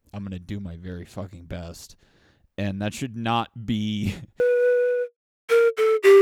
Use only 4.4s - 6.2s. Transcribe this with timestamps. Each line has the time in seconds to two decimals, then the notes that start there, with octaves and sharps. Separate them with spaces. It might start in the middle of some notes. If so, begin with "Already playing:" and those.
Already playing: B4
5.50 A#4
5.77 A4
6.03 G4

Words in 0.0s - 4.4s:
I'm gonna do my very fucking best, and that should not be